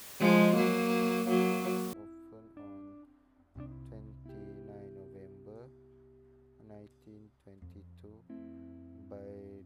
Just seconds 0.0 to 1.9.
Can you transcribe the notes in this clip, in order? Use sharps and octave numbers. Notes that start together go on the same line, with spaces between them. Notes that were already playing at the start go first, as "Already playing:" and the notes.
F3 G#3
F#3 A#3
F#3 A#3